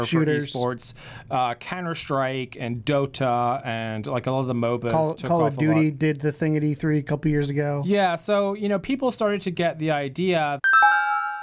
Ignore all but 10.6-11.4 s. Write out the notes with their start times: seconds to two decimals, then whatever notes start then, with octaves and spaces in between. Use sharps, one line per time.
10.64 G6
10.73 E6
10.82 G#5
10.92 F6